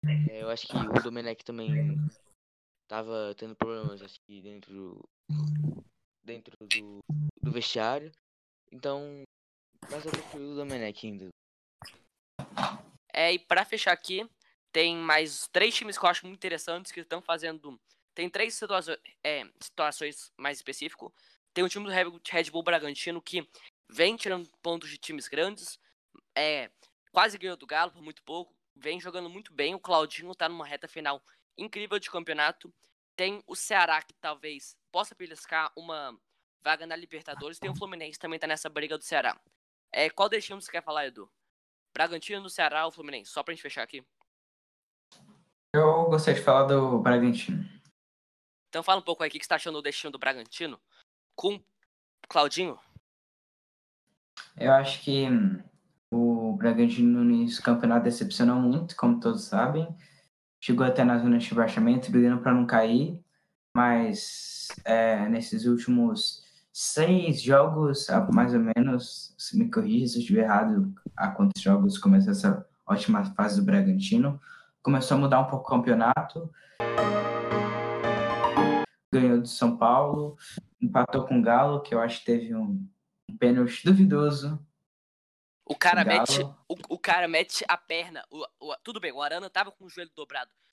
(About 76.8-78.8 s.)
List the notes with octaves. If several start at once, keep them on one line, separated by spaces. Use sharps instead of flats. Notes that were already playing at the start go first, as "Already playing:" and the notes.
Already playing: A#2 G#3 D5
A#2 G#3 D#5
A#2 G#3
A#2 G#3 D5
D5
C6
A#5
D3 G3 A#3 G#5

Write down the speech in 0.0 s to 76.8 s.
é... eu acho que o Domenech também tava tendo problemas acho que dentro dentro do, do vestiário. Então mas eu prefiro o Domenech ainda. É, e pra fechar aqui, tem mais três times que eu acho muito interessantes que estão fazendo. Tem três situações, é, situações mais específicas. Tem o time do Red Bull Bragantino que vem tirando pontos de times grandes. É, quase ganhou do Galo por muito pouco. Vem jogando muito bem. O Claudinho tá numa reta final incrível de campeonato. Tem o Ceará que talvez possa beliscar uma vaga na Libertadores. Tem o Fluminense também tá nessa briga do Ceará. É, qual destino você quer falar, Edu? Bragantino, Ceará ou Fluminense? Só pra gente fechar aqui. Eu gostaria de falar do Bragantino. Então fala um pouco aí o que que você tá achando do destino do Bragantino com Claudinho. Eu acho que hum, o Bragantino nesse campeonato decepcionou muito, como todos sabem. Chegou até na zona de rebaixamento, brigando para não cair, mas é, nesses últimos seis jogos, a- mais ou menos, se me corrija se eu estiver errado, há quantos jogos começa essa ótima fase do Bragantino, começou a mudar um pouco o campeonato,